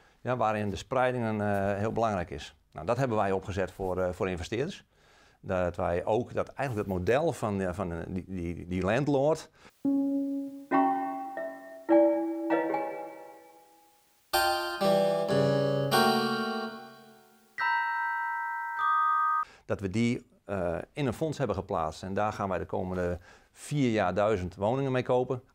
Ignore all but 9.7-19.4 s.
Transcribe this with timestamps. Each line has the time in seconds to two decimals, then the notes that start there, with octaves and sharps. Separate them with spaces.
9.85 C#4
10.71 C#4 F#4 E5 G5 A#5 C#6
11.37 E5
11.89 E4 D5 G#5
12.50 B4 C#5 D#5 F5 G#5 A#5
12.70 G4 G#5
14.34 F4 D#5 G5 A5 D#6
14.81 E3 G3
15.29 G2 C#3
15.92 A3 A#3 F#4 A#4 G5
17.58 A#5 B5 E6 G6 A#6 B6
18.77 D6 D#6 G6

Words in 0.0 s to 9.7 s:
ja, waarin de spreiding een, uh, heel belangrijk is. Nou, dat hebben wij opgezet voor, uh, voor investeerders. Dat wij ook, dat eigenlijk het model van, van die, die, die, landlord,